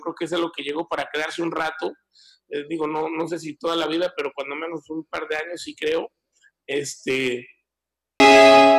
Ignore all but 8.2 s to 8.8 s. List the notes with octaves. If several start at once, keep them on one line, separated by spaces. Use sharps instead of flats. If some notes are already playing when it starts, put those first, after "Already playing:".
Already playing: C#4 G#4 E5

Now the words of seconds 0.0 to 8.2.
creo que es algo que llegó para quedarse un rato. Eh, digo, no, no sé si toda la vida, pero cuando menos un par de años sí creo este,